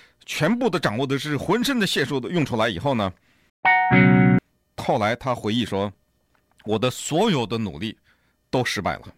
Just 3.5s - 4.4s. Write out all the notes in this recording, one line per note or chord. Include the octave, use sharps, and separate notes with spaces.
F#5 A#5
C#2 B2 F#3 C#4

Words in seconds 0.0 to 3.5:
全部的掌握的是浑身的解数都用出来以后呢，